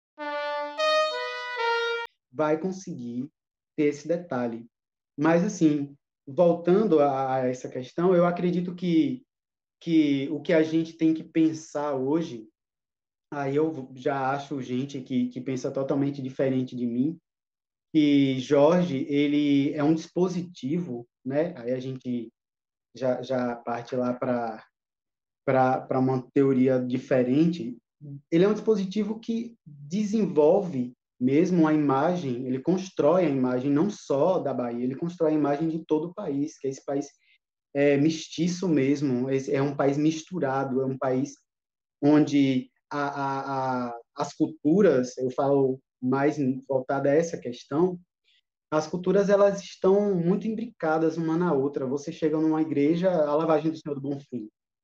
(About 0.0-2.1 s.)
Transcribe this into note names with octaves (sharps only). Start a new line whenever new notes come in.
D4
D#5
B4
A#4